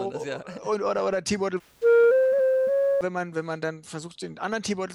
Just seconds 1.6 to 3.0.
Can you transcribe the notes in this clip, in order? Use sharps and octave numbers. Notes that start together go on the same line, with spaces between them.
A#4
C5
C#5
C5
C#5